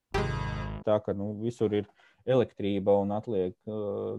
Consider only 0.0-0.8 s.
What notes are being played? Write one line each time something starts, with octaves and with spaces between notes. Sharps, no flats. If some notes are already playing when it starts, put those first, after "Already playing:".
G#1 F2 C3 G#3 G4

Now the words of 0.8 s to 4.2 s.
tā, ka nu, visur ir elektrība un atliek uh,